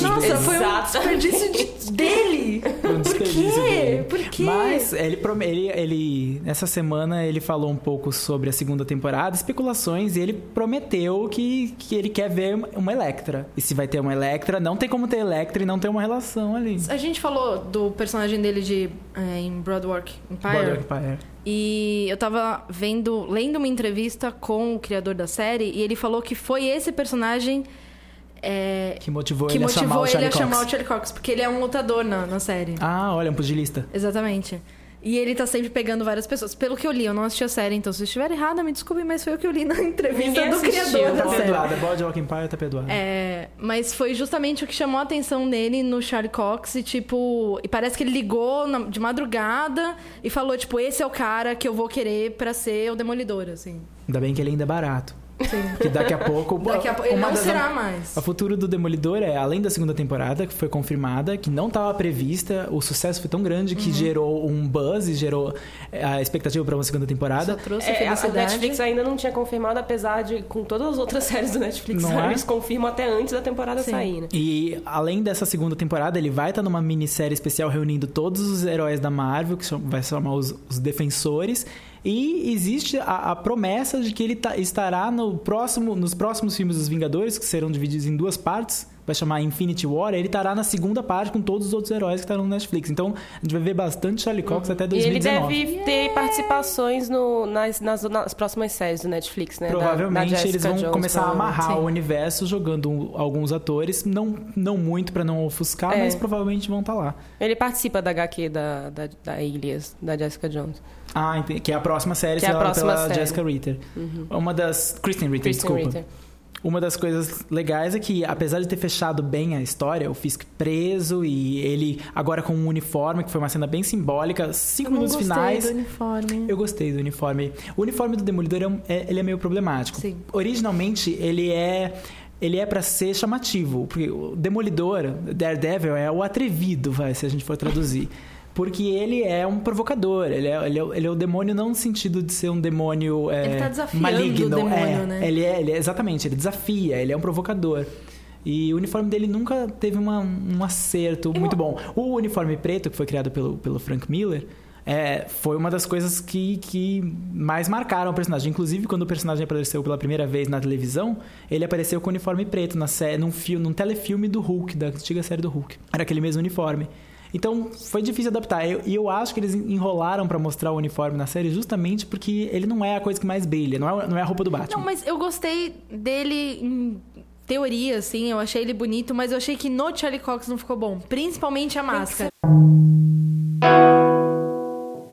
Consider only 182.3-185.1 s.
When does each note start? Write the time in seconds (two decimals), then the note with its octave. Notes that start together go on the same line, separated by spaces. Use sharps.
182.44 D#3
183.62 B3 E4 F#4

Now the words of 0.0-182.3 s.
Nossa, dele. foi um Exato. desperdício de- dele. Um Por desperdício quê? dele. Por quê? Mas ele, ele, ele. Essa semana ele falou um pouco sobre a segunda temporada, especulações, e ele prometeu que, que ele quer ver uma Electra. E se vai ter uma Electra, não tem como ter Electra e não ter uma relação ali. A gente falou do personagem dele de é, em Broadwalk Empire. Empire. E eu tava vendo, lendo uma entrevista com o criador da série e ele falou que foi esse personagem é, Que motivou que ele a chamar motivou o ele Charlie a Cox. chamar o Charlie Cox, porque ele é um lutador na, na série. Ah, olha, um pugilista. Exatamente. E ele tá sempre pegando várias pessoas. Pelo que eu li, eu não assisti a série, então se eu estiver errada, me desculpe, mas foi o que eu li na entrevista Ninguém do assistiu, criador Tá da série. perdoada. Boardwalk Empire tá perdoada. É, mas foi justamente o que chamou a atenção dele no Charlie Cox e, tipo, e parece que ele ligou na- de madrugada e falou, tipo, esse é o cara que eu vou querer pra ser o Demolidor, assim. Ainda bem que ele ainda é barato. Que daqui a pouco. Daqui a pouco não das- será mais. O futuro do Demolidor é, além da segunda temporada, que foi confirmada, que não estava prevista, o sucesso foi tão grande Uhum. que gerou um buzz e gerou é, a expectativa para uma segunda Só temporada. trouxe É, a. Netflix ainda não tinha confirmado, apesar de com todas as outras séries do Netflix, Não é? eles confirmam até antes da temporada Sim. sair, né? E além dessa segunda temporada, ele vai estar numa minissérie especial reunindo todos os heróis da Marvel, que são- vai se chamar os, os Defensores. E existe a, a promessa de que ele tá- estará no próximo, nos próximos filmes dos Vingadores, que serão divididos em duas partes. Vai chamar Infinity War. Ele estará na segunda parte com todos os outros heróis que estarão no Netflix. Então a gente vai ver bastante Charlie Cox até Uhum. E ele 2019. deve ter participações no- nas, nas- nas próximas séries do Netflix, né? Da- da Provavelmente Jessica eles vão Jones, começar a provavelmente. amarrar Sim. o universo jogando alguns atores, não, não muito pra não ofuscar, É. mas provavelmente vão estar lá. Ele participa da HQ da, da, da Alias, da Jessica Jones. Ah, entendi. Que é a próxima série Que é a próxima pela série. Jessica Ritter. Uma das. Kristen Ritter, Kristen desculpa. Ritter. Uma das coisas legais é que, apesar de ter fechado bem a história, o Fisk preso e ele agora com um uniforme, que foi uma cena bem simbólica, cinco Eu minutos gostei finais. do uniforme. Eu gostei do uniforme. O uniforme do Demolidor é, é- ele é meio problemático. Sim. Originalmente, ele é. Ele é pra ser chamativo, porque o Demolidor, Daredevil, é o atrevido, vai, se a gente for traduzir. Porque ele é um provocador, ele é, ele é, ele é o demônio não no sentido de ser um demônio é, Ele tá desafiando maligno. o demônio, é, né? Ele é, ele é- exatamente, ele desafia, ele é um provocador. E o uniforme dele nunca teve uma- um acerto muito bom. O uniforme preto, que foi criado pelo, pelo Frank Miller, é, foi uma das coisas que, que mais marcaram o personagem. Inclusive, quando o personagem apareceu pela primeira vez na televisão, ele apareceu com o uniforme preto na sé num, filme, num telefilme do Hulk, da antiga série do Hulk. Era aquele mesmo uniforme. Então, foi difícil adaptar. Eu- E eu, acho que eles enrolaram pra mostrar o uniforme na série justamente porque ele não é a coisa que mais brilha, não é, não é a roupa do Batman. Não, mas eu gostei dele em teoria, assim, eu achei ele bonito, mas eu achei que no Charlie Cox não ficou bom. Principalmente a Tem que ser máscara.